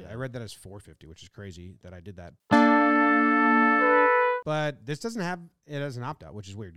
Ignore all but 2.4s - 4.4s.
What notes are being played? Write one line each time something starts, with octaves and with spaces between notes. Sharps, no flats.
A#3 D4 A4
B4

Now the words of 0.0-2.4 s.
Yeah. I read that as 450, which is crazy that I did that.